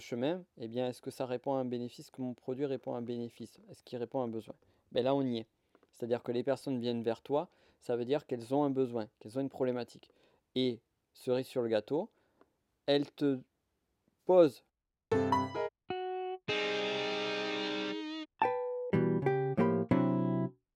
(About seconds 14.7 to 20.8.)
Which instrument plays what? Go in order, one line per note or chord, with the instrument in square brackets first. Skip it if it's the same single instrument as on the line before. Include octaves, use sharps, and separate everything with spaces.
[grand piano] G2 C3 [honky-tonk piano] A4
[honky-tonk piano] B5
[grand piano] G#4 A#4 D#5
[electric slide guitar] F#4
[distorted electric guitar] G3 C4 [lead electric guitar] D#4 [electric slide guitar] G#4
[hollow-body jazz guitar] B4 G5 A5
B2 E3 G3
C#3 G4
A2 F3 A#3 G4 D#5 B5
C3 F#3 C4 D4 E4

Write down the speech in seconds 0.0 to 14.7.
chemin? Eh bien, est-ce que ça répond à un bénéfice, que mon produit répond à un bénéfice? Est-ce qu'il répond à un besoin? Ben Là, on y est. C'est-à-dire que les personnes viennent vers toi, ça veut dire qu'elles ont un besoin, qu'elles ont une problématique. Et cerise sur le gâteau, elles te posent